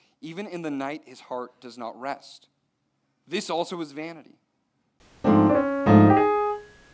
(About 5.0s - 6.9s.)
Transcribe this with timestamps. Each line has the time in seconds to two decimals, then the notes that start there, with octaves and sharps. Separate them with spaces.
5.24 G#2 F3 A3 C4 D4
5.49 D4
5.55 C#4
5.86 G#2 F3 A3 D4 D#4
6.10 G4
6.17 G#4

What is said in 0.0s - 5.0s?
Even in the night his heart does not rest. This also is vanity.